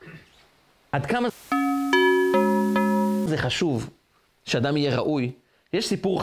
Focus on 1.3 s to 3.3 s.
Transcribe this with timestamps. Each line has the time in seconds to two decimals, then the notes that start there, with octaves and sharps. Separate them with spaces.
1.52 C#4
1.93 F#4
2.34 G#3
2.76 G#3